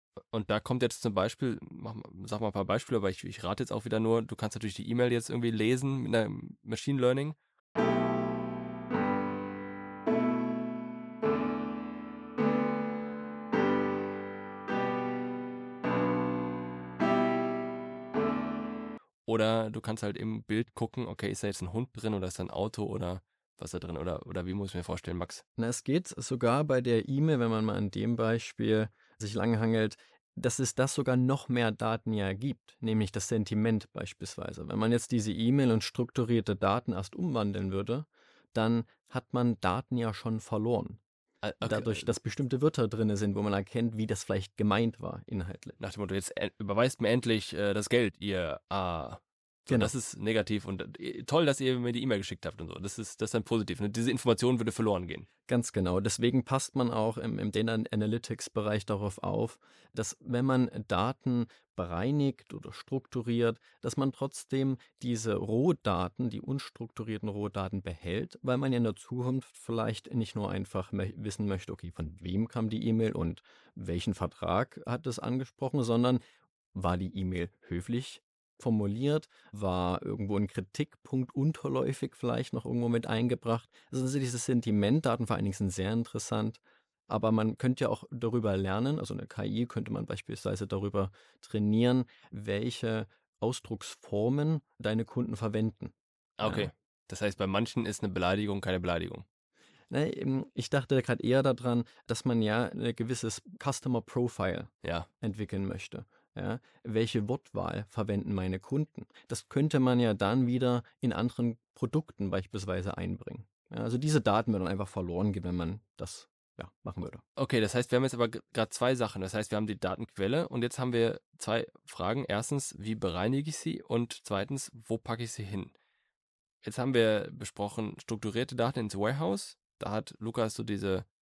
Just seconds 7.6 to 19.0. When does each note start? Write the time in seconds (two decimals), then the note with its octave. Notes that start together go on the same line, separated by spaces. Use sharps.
7.75 B1 B2 A3 E4 G4
8.90 G2 D3 B3
10.06 B2 A3 E4
11.22 E2 D3 A3
12.38 D2 D3 B3
13.52 G2 D3 B3 D4 G4
14.68 B2 G3 B3 G4
15.84 B1 B2 B3 D4
16.99 B2 G3 E4 G4
18.14 E2 D3 A3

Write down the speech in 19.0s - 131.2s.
oder du kannst halt im Bild gucken, okay, ist da jetzt ein Hund drin oder ist da ein Auto oder was da drin oder, oder wie muss ich mir vorstellen, Max? Na, es geht sogar bei der E-Mail, wenn man mal an dem Beispiel sich langhangelt, dass es das sogar noch mehr Daten ja gibt, nämlich das Sentiment beispielsweise. Wenn man jetzt diese E-Mail und strukturierte Daten erst umwandeln würde, dann hat man Daten ja schon verloren. Ah, okay. Dadurch, dass bestimmte Wörter drin sind, wo man erkennt, wie das vielleicht gemeint war, inhaltlich. Nach dem Motto, jetzt überweist mir endlich äh, das Geld, ihr Ah. So, genau. Das ist negativ und äh, toll, dass ihr mir die E-Mail geschickt habt und so. Das ist, das ist dann positiv. Und diese Information würde verloren gehen. Ganz genau. Deswegen passt man auch im, im Data Analytics Bereich darauf auf, dass wenn man Daten bereinigt oder strukturiert, dass man trotzdem diese Rohdaten, die unstrukturierten Rohdaten behält, weil man ja in der Zukunft vielleicht nicht nur einfach wissen möchte, okay, von wem kam die E-Mail und welchen Vertrag hat es angesprochen, sondern war die E-Mail höflich formuliert, war irgendwo ein Kritikpunkt unterläufig vielleicht noch irgendwo mit eingebracht. Also diese Sentimentdaten vor allen Dingen sind sehr interessant. Aber man könnte ja auch darüber lernen, also eine KI könnte man beispielsweise darüber trainieren, welche Ausdrucksformen deine Kunden verwenden. Okay. Ja. Das heißt, bei manchen ist eine Beleidigung keine Beleidigung. Ich dachte gerade eher daran, dass man ja ein gewisses Customer Profile ja. entwickeln möchte. Ja, welche Wortwahl verwenden meine Kunden? Das könnte man ja dann wieder in anderen Produkten beispielsweise einbringen. Ja, also diese Daten würden einfach verloren gehen, wenn man das ja, machen würde. Okay, das heißt, wir haben jetzt aber gerade zwei Sachen. Das heißt, wir haben die Datenquelle und jetzt haben wir zwei Fragen. Erstens, wie bereinige ich sie? Und zweitens, wo packe ich sie hin? Jetzt haben wir besprochen, strukturierte Daten ins Warehouse. Da hat Lukas so diese